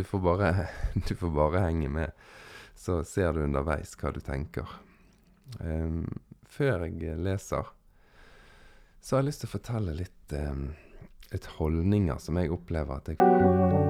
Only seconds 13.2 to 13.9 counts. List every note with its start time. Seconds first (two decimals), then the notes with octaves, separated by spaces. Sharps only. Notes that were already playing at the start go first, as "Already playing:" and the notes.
Already playing: F#3 B3 F#4 G4
13.40 F#2
13.71 D3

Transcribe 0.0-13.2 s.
får bare, du får bare henge med, så ser du underveis hva du tenker. Um, før jeg leser, så har jeg lyst til å fortelle litt um, et holdninger som jeg opplever at jeg